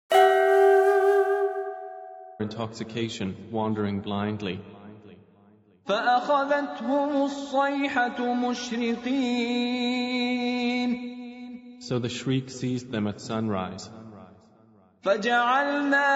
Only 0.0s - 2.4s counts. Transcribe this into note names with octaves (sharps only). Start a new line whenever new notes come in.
G4 E5 F#5